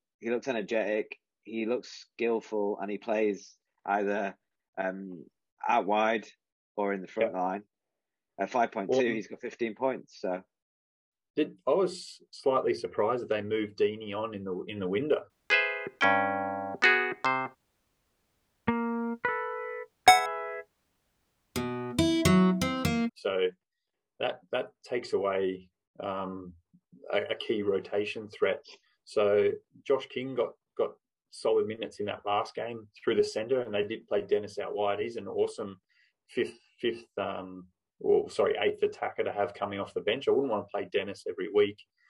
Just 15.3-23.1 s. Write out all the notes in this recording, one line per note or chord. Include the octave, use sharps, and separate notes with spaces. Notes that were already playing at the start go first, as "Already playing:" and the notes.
G#4 B4 C5 E5
G2 C#4 G5
B3 F#4 G#4
C3 C5
A#3
A4 B4
G#4 B4 E5 F#5
B2
E4
F#3
C4
A#3